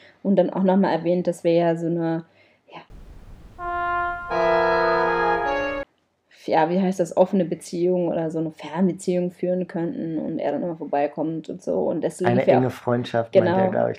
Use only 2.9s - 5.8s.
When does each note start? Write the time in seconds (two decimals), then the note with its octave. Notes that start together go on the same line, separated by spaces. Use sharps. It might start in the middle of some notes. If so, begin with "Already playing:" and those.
3.60 F4
4.30 F3 B3 A#4 E5 G#5
5.05 G#4
5.45 D4 C#5